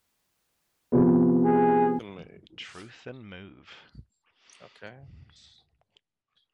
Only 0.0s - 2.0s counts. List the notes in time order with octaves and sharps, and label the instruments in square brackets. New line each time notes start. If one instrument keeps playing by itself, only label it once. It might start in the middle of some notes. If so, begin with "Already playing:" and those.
[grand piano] C3 F3 B3
[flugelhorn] G#4